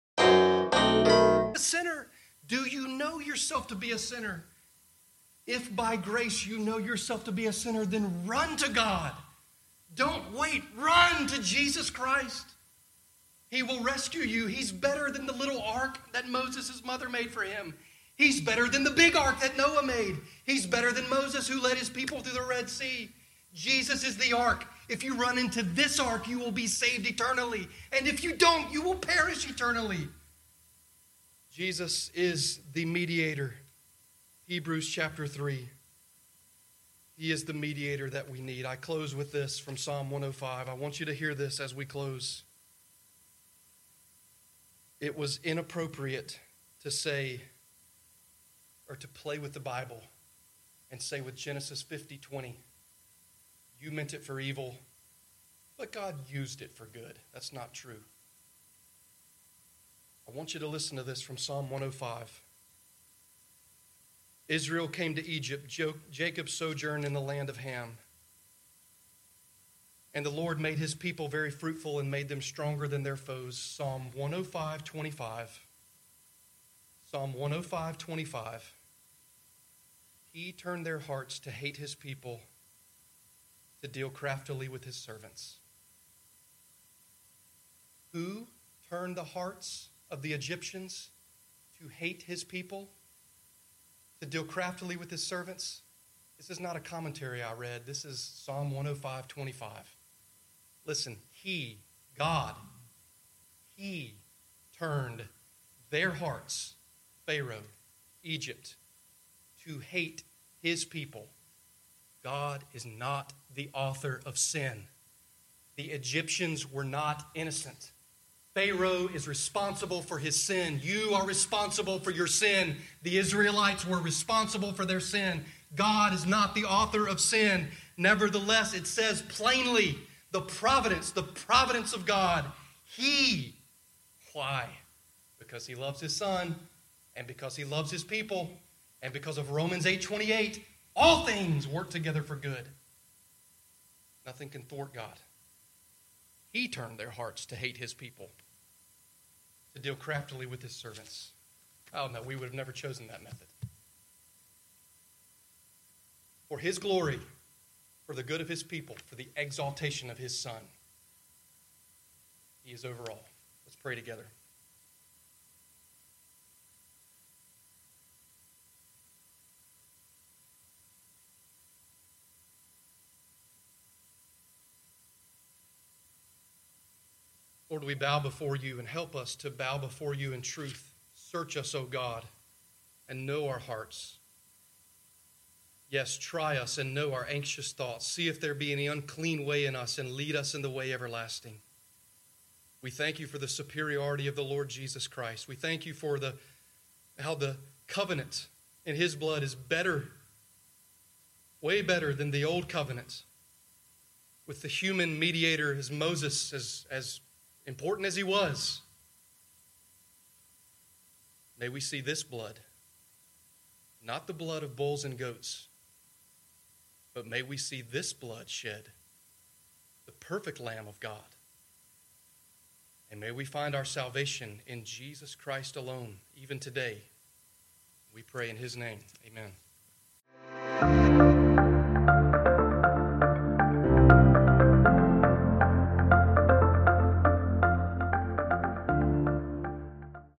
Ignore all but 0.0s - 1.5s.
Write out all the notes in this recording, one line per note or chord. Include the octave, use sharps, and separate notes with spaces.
F#2 E3 D#4 F#4 C5 G5
B1 A3 C4 D4 D#4
D#3 B5